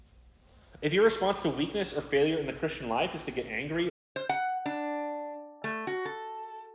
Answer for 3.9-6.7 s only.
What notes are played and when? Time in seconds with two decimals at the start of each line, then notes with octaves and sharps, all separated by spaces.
4.16 C5
4.29 F#5
4.66 D4
5.64 A3
5.87 F#4
6.05 A4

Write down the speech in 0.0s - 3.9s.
If your response to weakness or failure in the Christian life is to get angry